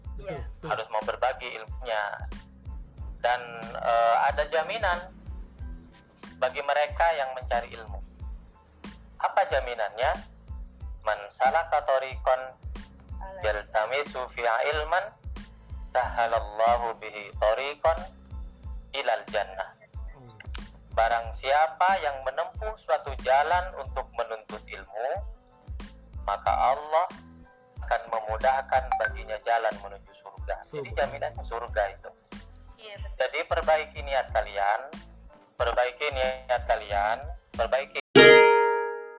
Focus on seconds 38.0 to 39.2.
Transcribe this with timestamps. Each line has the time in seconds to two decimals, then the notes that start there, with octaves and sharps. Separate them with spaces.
38.16 G#4 A#4 D#5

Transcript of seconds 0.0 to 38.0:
betul, betul. harus mau berbagi ilmunya. Dan eh, ada jaminan bagi mereka yang mencari ilmu. Apa jaminannya? Man salaka tariqan yaltamisu ilman sahalallahu bihi tariqan ilal jannah. Barang siapa yang menempuh suatu jalan untuk menuntut ilmu, maka Allah akan memudahkan baginya jalan menuju surga. Jadi jaminannya surga itu. Iya betul. Jadi perbaiki niat kalian, perbaiki niat kalian, perbaiki